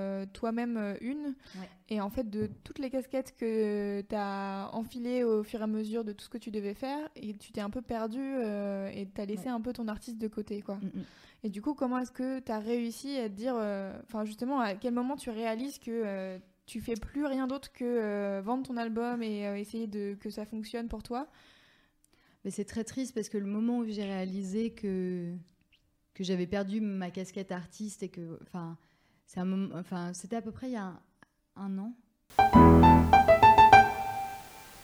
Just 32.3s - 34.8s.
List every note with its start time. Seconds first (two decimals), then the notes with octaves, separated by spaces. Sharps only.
32.39 G5
32.53 E1 E2 E3 B5
32.83 A5
33.13 G5
33.28 E5
33.43 A5
33.58 A5
33.73 G5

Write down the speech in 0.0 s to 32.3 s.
toi-même une Ouais. et en fait de toutes les casquettes que tu as enfilées au fur et à mesure de tout ce que tu devais faire et tu t'es un peu perdu et tu as laissé Ouais. un peu ton artiste de côté quoi. Mm, mm. Et du coup, comment est-ce que tu as réussi à te dire, euh, enfin justement, à quel moment tu réalises que euh, tu fais plus rien d'autre que euh, vendre ton album et essayer de que ça fonctionne pour toi? Mais c'est très triste parce que le moment où j'ai réalisé que, que j'avais perdu ma casquette artiste et que. Enfin, c'était à peu près il y a un, an.